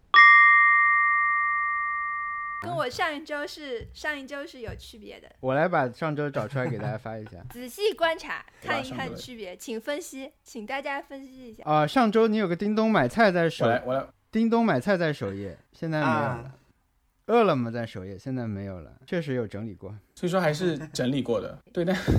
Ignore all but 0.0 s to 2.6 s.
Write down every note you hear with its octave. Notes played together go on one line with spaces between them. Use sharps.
D6 A#6 C7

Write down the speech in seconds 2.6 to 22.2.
跟我上一周是上一周是有区别的。我来把上周找出来给大家发一下。仔细观察，看一看区别，请分析，请大家分析一下。啊、上周你有个叮咚买菜在手我，来我来，叮咚买菜在首页，现在没有了。啊，饿了么在首页，现在没有了，确实有整理过。所以说还是整理过的，对，但